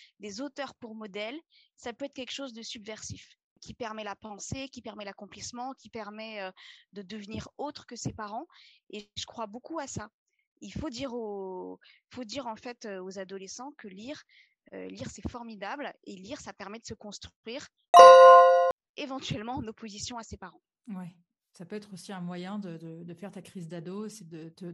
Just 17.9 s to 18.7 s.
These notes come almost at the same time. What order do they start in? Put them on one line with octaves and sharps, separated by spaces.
F5 C6 C5